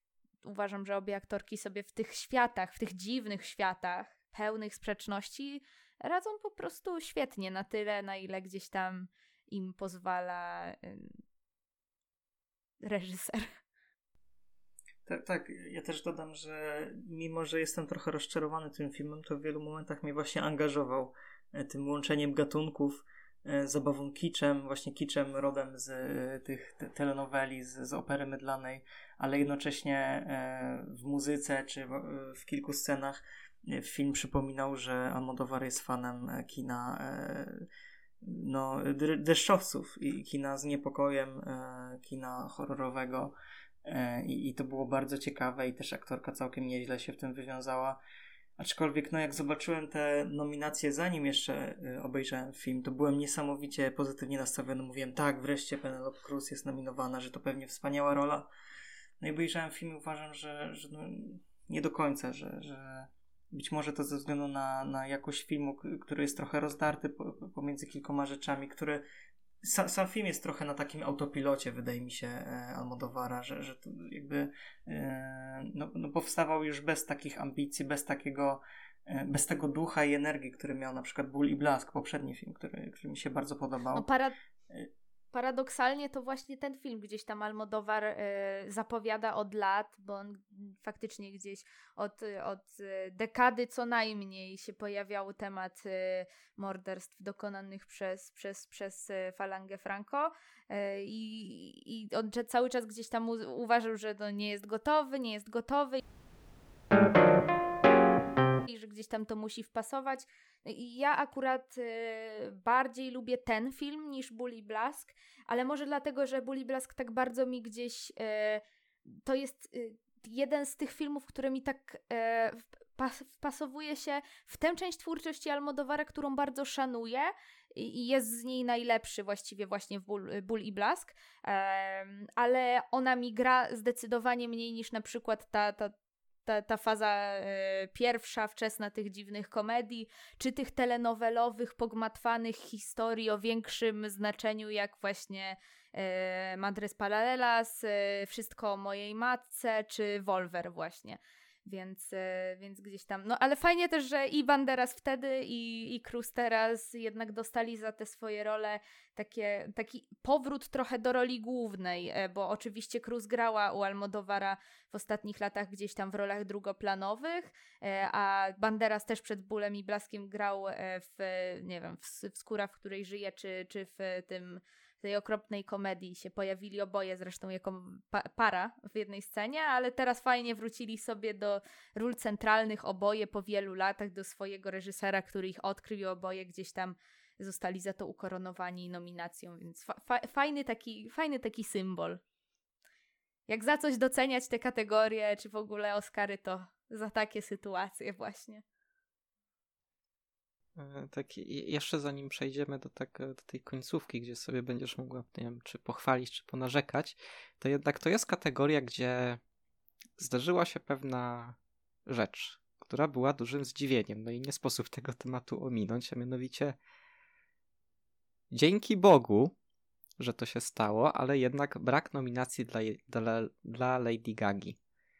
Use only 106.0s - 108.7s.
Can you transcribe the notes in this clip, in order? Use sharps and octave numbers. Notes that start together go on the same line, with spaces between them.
A2 G3 G#3
D#3 F3 F#3 D4 D#4 F#4
F4
F#3 A#3 C#4 F4 G4 G#4
C3 G5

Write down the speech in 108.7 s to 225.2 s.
i że gdzieś tam to musi wpasować. Ja akurat bardziej lubię ten film niż Bully Blask, ale może dlatego, że Bully Blask tak bardzo mi gdzieś to jest jeden z tych filmów, które mi tak wpasowuje się w tę część twórczości Almodovara, którą bardzo szanuję i jest z niej najlepszy właściwie właśnie w Ból, Ból i Blask, ale ona mi gra zdecydowanie mniej niż na przykład ta, ta, ta, ta faza e, pierwsza, wczesna tych dziwnych komedii, czy tych telenowelowych, pogmatwanych historii o większym znaczeniu, jak właśnie e, Madres Paralelas, e, Wszystko o mojej matce, czy Wolver właśnie. Więc, e, więc gdzieś tam. No ale fajnie też, że i Banderas wtedy, i, i Cruz teraz jednak dostali za te swoje role takie, taki powrót trochę do roli głównej, e, bo oczywiście Cruz grała u Almodovara w ostatnich latach gdzieś tam w rolach drugoplanowych, e, a Banderas też przed bólem i blaskiem grał w, nie wiem, w, w Skóra, w której żyje, czy, czy w tym tej okropnej komedii się pojawili oboje zresztą jako pa para w jednej scenie, ale teraz fajnie wrócili sobie do ról centralnych oboje po wielu latach do swojego reżysera, który ich odkrył i oboje gdzieś tam zostali za to ukoronowani nominacją, więc fa fa fajny, taki, fajny taki symbol. Jak za coś doceniać te kategorie, czy w ogóle Oscary, to za takie sytuacje właśnie. E, tak, jeszcze zanim przejdziemy do, tak, do tej końcówki, gdzie sobie będziesz mogła, nie wiem, czy pochwalić, czy ponarzekać, to jednak to jest kategoria, gdzie zdarzyła się pewna rzecz, która była dużym zdziwieniem. No i nie sposób tego tematu ominąć, a mianowicie dzięki Bogu, że to się stało, ale jednak brak nominacji dla, dla, dla Lady Gagi